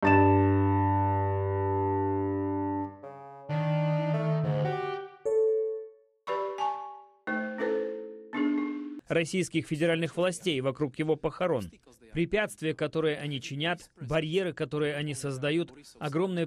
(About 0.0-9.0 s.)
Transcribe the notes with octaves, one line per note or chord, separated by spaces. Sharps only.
G2 A6 E7
C#3
D#3 D4
A3
D2 G#2
F#4 G4
A4 C#5
G4 B4 D5 B5 C#6
G#5 A5 C#6
A3 D#4 C5
C#4 E4 A4 B4 C5
B3 D4 D#4 G#4
D#4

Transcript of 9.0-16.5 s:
российских федеральных властей вокруг его похорон. Препятствия, которые они чинят, барьеры, которые они создают, огромное